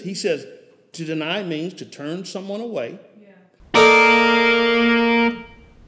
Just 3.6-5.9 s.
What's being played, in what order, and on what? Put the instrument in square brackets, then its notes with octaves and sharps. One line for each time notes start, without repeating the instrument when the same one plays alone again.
[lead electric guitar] A#3 A#4 [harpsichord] D#4 A4 D5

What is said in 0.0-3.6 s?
He says, to deny means to turn someone away, yeah.